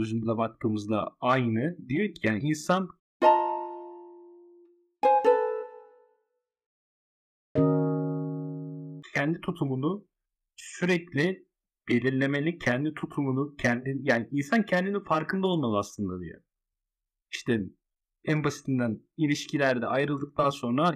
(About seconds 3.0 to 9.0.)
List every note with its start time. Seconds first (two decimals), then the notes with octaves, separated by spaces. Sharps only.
3.22 F4 D#5 A5 A#5
5.03 C5 G#5
5.24 A4 B4
7.55 D#3 C#4 F#4 A#4 D#5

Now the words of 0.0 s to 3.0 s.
özünde baktığımızda aynı. Diyor ki yani insan